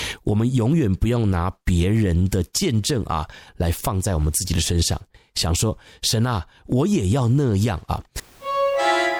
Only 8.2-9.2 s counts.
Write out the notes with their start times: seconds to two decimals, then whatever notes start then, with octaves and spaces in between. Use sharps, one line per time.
8.43 C#5
8.78 E4 F4 G#4 B6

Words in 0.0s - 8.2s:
我们永远不要拿别人的见证啊来放在我们自己的身上，想说神啊，我也要那样啊。